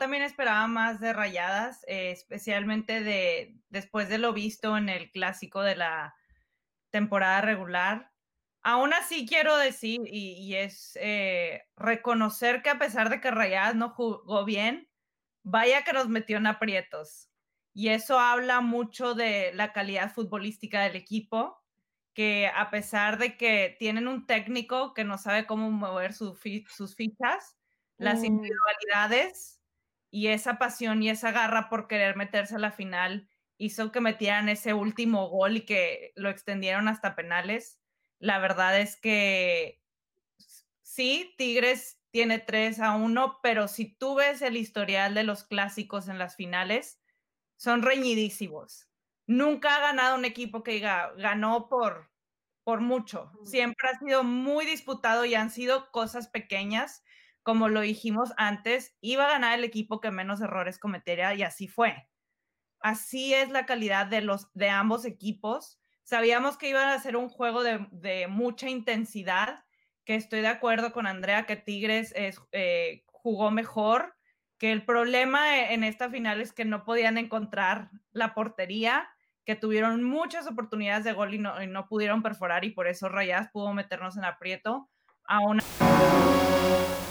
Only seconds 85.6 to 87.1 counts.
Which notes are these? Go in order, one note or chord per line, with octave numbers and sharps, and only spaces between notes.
A#1 D#2 F#3 C#5
F2 F3 C#4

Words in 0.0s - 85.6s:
también esperaba más de rayadas, eh, especialmente de después de lo visto en el clásico de la temporada regular. Aún así quiero decir, y, es eh, reconocer que a pesar de que Rayadas no jugó bien, vaya que nos metió en aprietos. Y eso habla mucho de la calidad futbolística del equipo que a pesar de que tienen un técnico que no sabe cómo mover sus fichas, las mm. individualidades y esa pasión y esa garra por querer meterse a la final hizo que metieran ese último gol y que lo extendieron hasta penales. La verdad es que sí, Tigres tiene 3 a 1, pero si tú ves el historial de los clásicos en las finales, son reñidísimos. Nunca ha ganado un equipo que diga, ganó por, por mucho. Siempre ha sido muy disputado y han sido cosas pequeñas, como lo dijimos antes, iba a ganar el equipo que menos errores cometería y así fue así es la calidad de, los, de ambos equipos. Sabíamos que iban a ser un juego de, mucha intensidad, que estoy de acuerdo con Andrea que Tigres eh, jugó mejor, que el problema en esta final es que no podían encontrar la portería, que tuvieron muchas oportunidades de gol y no, pudieron perforar y por eso Rayas pudo meternos en aprieto. Aún